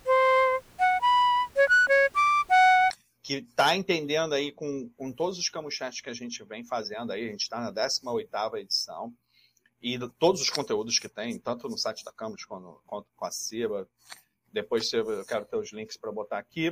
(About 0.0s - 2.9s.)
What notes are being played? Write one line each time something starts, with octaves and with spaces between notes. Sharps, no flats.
C5
F#5
B5
C#5
F#6
C#5
D6
F#5